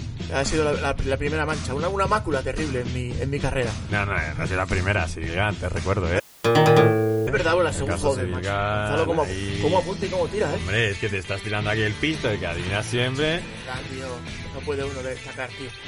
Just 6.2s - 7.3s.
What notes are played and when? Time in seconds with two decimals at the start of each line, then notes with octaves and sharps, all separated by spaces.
6.44 A#2
6.55 D#3
6.66 A#2
6.76 A2